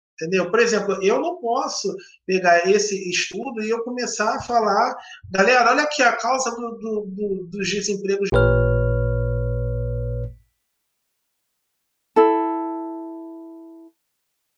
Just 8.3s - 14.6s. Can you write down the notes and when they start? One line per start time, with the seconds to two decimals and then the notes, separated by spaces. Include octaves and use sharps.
8.32 A1 A#2 B4 C#5 F6
12.16 E4 A4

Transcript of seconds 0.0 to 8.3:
Entendeu? Por exemplo, eu não posso pegar esse estudo e eu começar a falar, galera, olha aqui a causa do, do, do, dos desempregos.